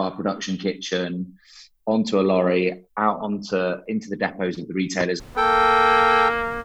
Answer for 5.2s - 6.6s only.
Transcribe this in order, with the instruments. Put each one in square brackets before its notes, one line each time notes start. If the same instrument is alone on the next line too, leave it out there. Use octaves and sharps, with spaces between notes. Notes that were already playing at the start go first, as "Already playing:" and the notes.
[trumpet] A#3 [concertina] A4 G5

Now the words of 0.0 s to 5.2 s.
our production kitchen onto a lorry, out onto into the depots of the retailers